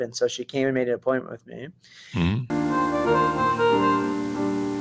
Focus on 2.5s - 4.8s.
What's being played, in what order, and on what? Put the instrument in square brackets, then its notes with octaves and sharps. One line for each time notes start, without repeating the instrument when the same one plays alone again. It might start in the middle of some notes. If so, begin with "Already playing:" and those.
Already playing: [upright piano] D#2 D#3 A#3 D4 F4
[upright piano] D#2 [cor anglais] C5
[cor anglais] D5
[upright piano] D#3 A#3 D4 F4 [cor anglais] A#4
[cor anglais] C5
[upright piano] A#2 [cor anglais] C5
[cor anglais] A#4
[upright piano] G3 D4
[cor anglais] C5
[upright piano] A#2
G3 D4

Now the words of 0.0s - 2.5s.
And so she came and made an appointment with me, mm-hmm.